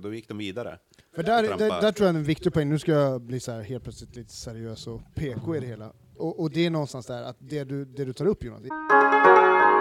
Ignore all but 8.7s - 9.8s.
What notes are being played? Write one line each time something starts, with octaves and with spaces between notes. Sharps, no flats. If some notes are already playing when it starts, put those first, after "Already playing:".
Already playing: D#4
G#3 C#4 G#4
G#4
G#4
F#3 A#3 C#4 F#4 A#4
G#4
G#3 D#4